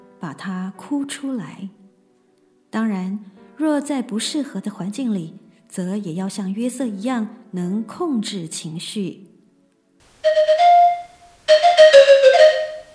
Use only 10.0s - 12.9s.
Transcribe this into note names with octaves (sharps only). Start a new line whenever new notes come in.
D#5
D#5
D#5
F5
D#5
F5
D#5
C#5
C#5
C5
F5
D#5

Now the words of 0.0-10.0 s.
把它哭出来。当然，若在不适合的环境里，则也要像约瑟一样，能控制情绪，